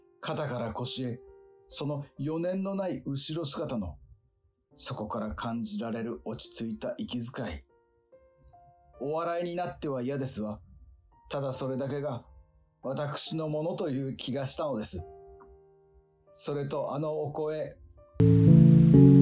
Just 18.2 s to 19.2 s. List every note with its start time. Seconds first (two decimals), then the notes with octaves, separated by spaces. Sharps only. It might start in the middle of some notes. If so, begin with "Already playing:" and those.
Already playing: A2 E3 C#4 A4
18.46 C#3 E3 A3
18.94 C#3 F#3 C#4 F#4 A4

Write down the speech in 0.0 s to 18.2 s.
肩から腰へ、その余念のない後ろ姿の、そこから感じられる落ち着いた息遣い。お笑いになっては嫌ですわ。ただそれだけが私のものという気がしたのです。それとあのお声、